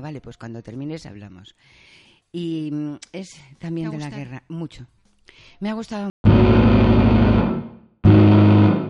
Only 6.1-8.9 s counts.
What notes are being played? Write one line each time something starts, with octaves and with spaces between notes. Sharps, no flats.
G#1 D2 A#2 F#3
G#2 D#3 F#3